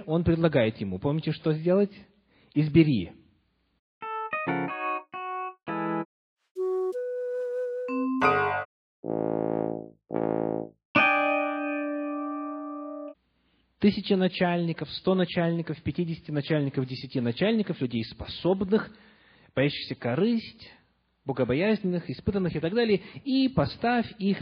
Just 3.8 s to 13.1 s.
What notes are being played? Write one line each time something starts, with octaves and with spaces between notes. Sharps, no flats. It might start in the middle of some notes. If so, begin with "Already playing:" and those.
A4
D#5
C#3 F3 A4 A#4 F#5
D#4 F#4 C#5
F#4
E3 G#3 E4 A4
F#4
B4
C4
G1 G#4 F#5 D#6 D7
A1
A1
D4 D5 D#5 G5 G#5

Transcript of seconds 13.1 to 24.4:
тысячи начальников, сто начальников, пятидесяти начальников, десяти начальников, людей способных, боящихся корысть, богобоязненных, испытанных и так далее, и поставь их